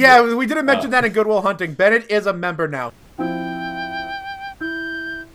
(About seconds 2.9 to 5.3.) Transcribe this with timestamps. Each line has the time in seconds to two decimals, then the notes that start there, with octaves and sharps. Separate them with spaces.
3.18 F3 C4 E4 G5
4.61 E4 G6